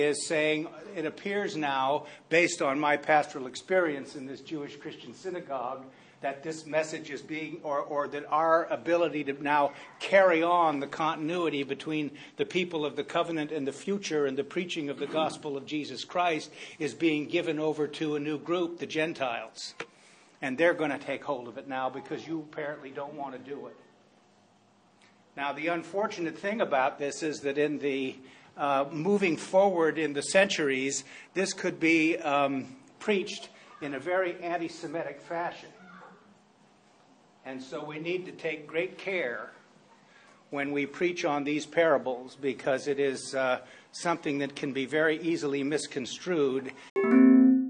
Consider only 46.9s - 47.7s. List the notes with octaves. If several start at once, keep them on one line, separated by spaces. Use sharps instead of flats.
G4
A#3
C4